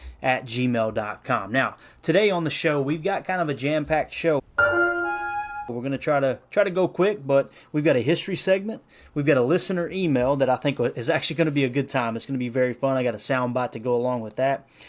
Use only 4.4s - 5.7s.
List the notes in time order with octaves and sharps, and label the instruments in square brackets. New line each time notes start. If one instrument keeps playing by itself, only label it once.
[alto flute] D5 [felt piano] F6
[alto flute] F4
G#5